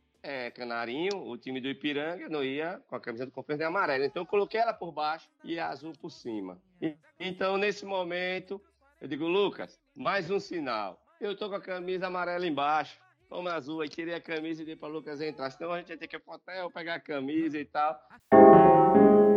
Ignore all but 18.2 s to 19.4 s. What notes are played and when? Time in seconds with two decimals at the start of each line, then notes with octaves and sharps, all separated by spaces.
18.32 G#3 E4 G4 C5 E5 G5
18.53 F#3
18.95 G#3